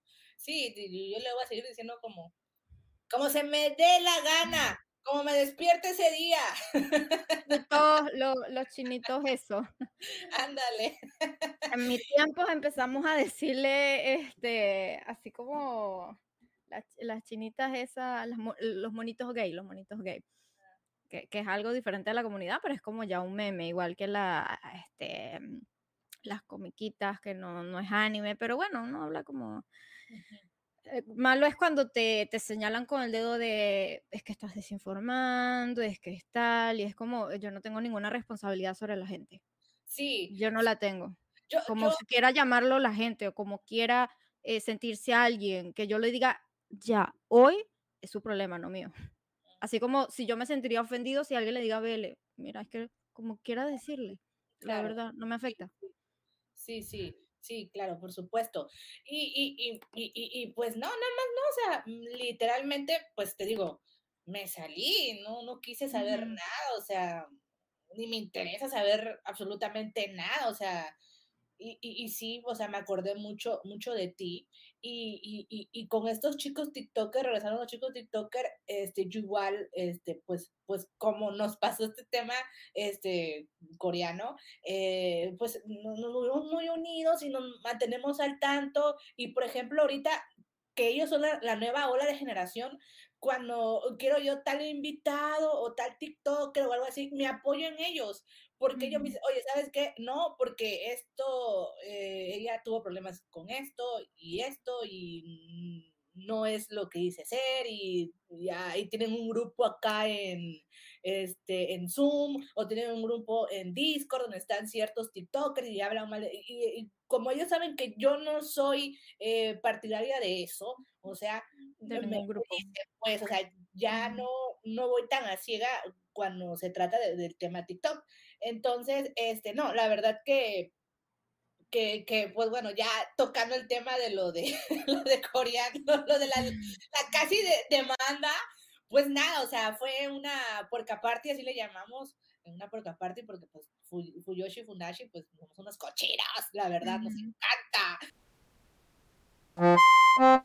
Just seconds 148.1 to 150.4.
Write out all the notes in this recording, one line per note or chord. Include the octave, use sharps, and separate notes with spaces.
F3
C6
C4